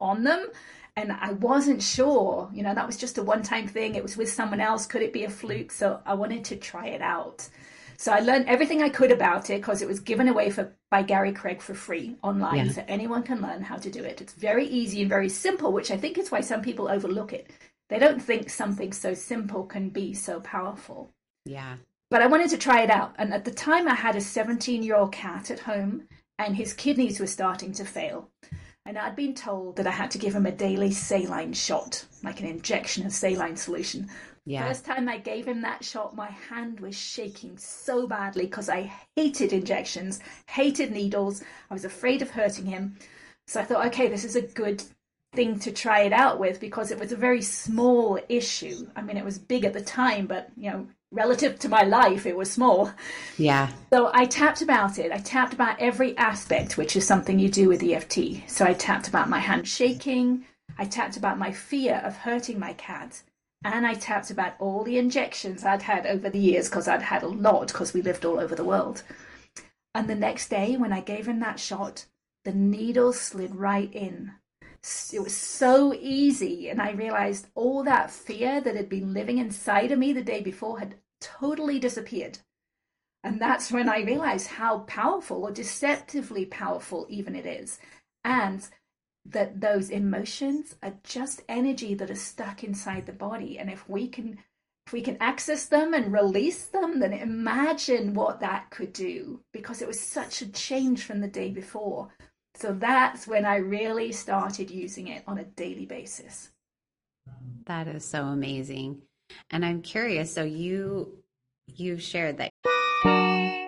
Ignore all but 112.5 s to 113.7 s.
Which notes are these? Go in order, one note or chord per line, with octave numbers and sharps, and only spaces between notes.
B4 D6 D#6 A#6
F#3 D4 F#4 A#4 A#5 E7